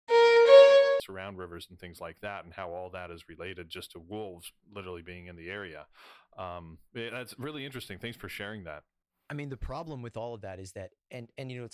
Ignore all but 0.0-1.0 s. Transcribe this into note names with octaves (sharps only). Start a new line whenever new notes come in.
A#4
C#5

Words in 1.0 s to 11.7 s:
surround rivers and things like that, and how all that is related just to wolves literally being in the area. Um, that's really interesting. Thanks for sharing that. I mean, the problem with all of that is that, and and you know, it's